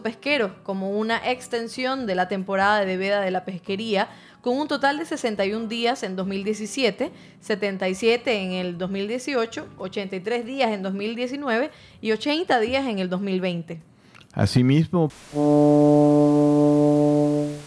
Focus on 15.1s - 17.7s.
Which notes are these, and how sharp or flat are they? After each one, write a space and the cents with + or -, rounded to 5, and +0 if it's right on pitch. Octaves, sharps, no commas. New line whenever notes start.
D3 +5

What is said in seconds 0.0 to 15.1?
pesquero, como una extensión de la temporada de veda de la pesquería, con un total de 61 días en 2017, 77 en el 2018, 83 días en 2019 y 80 días en el 2020. Asimismo,